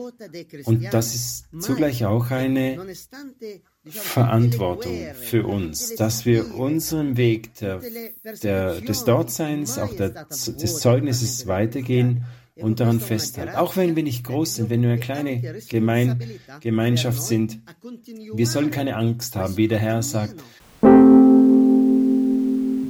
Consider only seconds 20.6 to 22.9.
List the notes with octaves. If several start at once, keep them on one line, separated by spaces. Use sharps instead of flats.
A3 C4 G4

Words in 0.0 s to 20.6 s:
und das ist zugleich auch eine Verantwortung für uns, dass wir unseren Weg der, der, des Dortseins, auch der, des Zeugnisses weitergehen und daran festhalten. Auch wenn wir nicht groß sind, wenn wir eine kleine Gemein, Gemeinschaft sind, wir sollen keine Angst haben, wie der Herr sagt,